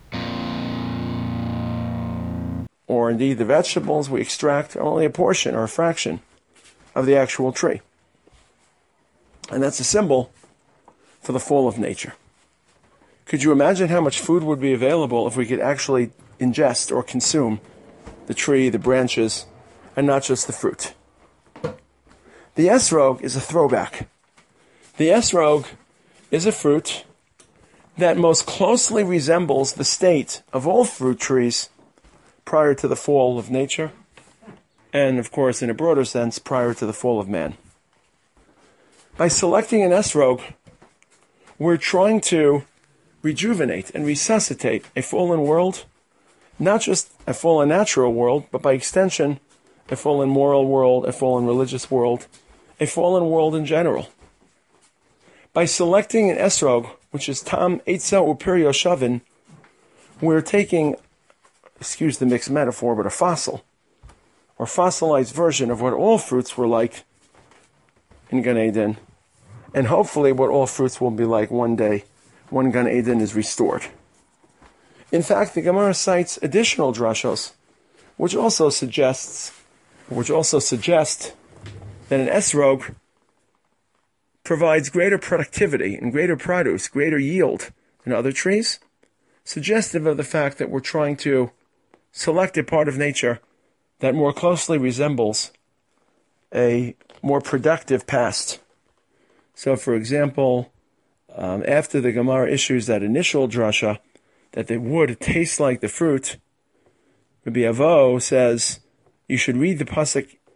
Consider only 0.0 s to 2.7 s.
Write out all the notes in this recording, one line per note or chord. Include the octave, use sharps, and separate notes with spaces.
F2 A#2